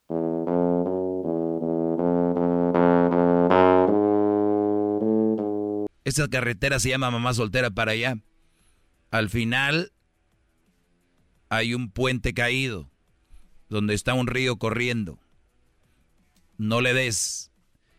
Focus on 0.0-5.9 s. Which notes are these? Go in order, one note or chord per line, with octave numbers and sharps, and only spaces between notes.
E2
F2
F#2
E2
E2
F2
F2
F2
F2
F#2
G#2
A2
G#2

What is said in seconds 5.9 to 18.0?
esta carretera se llama mamá soltera para allá. Al final hay un puente caído, donde está un río corriendo. No le des.